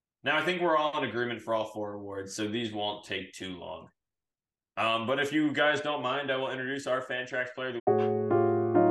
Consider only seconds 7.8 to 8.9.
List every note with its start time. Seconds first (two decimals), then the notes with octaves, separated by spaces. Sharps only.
7.87 A2 F#4 G#4
8.30 A2 F4 G4
8.74 F#3 D#4 F4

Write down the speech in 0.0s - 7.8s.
Now, I think we're all in agreement for all four awards, so these won't take too long. Um, but if you guys don't mind, I will introduce our Fantrax Player of the